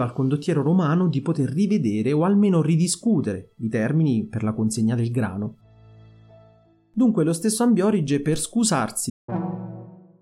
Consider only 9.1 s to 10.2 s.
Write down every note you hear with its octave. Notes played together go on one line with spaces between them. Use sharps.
A#2 E3 F#3